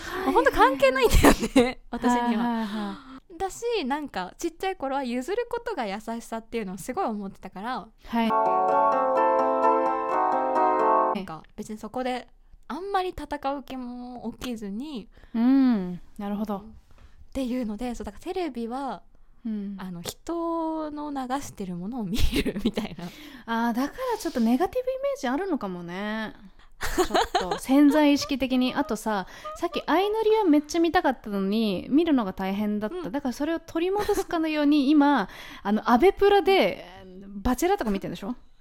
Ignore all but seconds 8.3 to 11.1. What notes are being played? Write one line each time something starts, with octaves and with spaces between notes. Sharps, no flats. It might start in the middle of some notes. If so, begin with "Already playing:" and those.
Already playing: A3 C#4 F#4
F#3
A3 C#4
C4
E4 A4 C5
C4
E4 A4 C5
C4
D#4 F#4 C5
C4
D#4 F#4 C5
A3